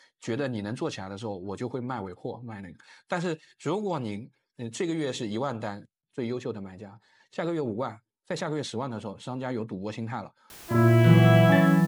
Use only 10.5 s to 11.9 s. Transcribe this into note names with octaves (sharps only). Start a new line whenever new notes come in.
A#2 E4
E3 F#3
C#4 A6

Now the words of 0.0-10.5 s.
觉得你能做起来的时候，我就会卖尾货，卖那个。但是如果你嗯这个月是一万单最优秀的买家，下个月五万，再下个月十万的时候，商家有赌博心态了，